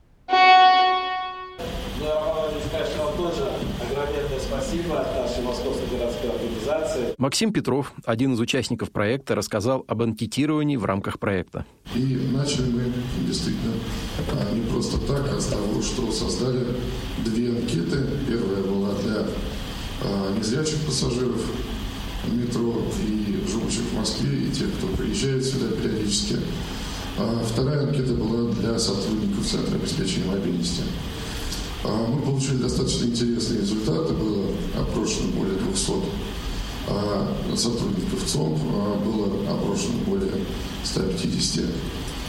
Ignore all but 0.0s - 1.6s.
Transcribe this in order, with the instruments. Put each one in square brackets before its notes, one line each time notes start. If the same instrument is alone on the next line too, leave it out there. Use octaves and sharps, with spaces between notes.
[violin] F#4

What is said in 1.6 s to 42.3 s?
Ну, Роман Владимирович, конечно, вам тоже огромное спасибо от нашей Московской городской организации. Максим Петров, один из участников проекта, рассказал об анкетировании в рамках проекта. И начали мы действительно а, не просто так, а с того, что создали две анкеты. Первая была для незрячих пассажиров метро и живущих в Москве, и тех, кто приезжает сюда периодически. А вторая анкета была для сотрудников Центра обеспечения мобильности. А мы получили достаточно интересные результаты. Было опрошено более 200 а сотрудников ЦОМ, а было опрошено более 150